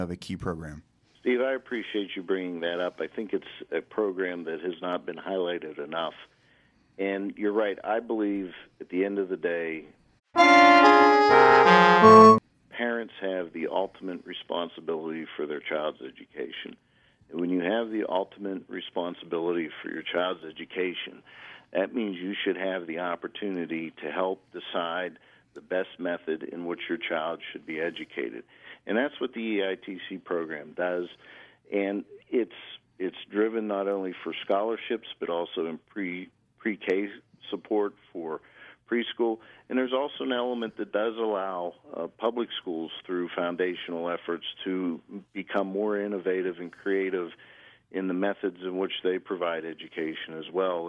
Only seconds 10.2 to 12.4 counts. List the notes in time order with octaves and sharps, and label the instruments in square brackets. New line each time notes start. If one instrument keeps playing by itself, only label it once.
[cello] C#4 D4 [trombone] F4 [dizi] F5
[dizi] G#4
[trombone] C3 [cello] A#4
[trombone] F3 [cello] F#3
[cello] A2 [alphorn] A3 [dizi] C#6